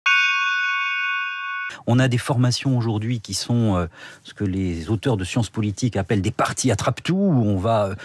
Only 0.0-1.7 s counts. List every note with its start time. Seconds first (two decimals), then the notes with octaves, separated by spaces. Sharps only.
0.06 C#6 F#6 G6 C#7 D#7 F7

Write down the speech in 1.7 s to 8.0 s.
On a des formations aujourd'hui qui sont euh, ce que les auteurs de sciences politiques appellent des partis attrape-tout, où on va euh,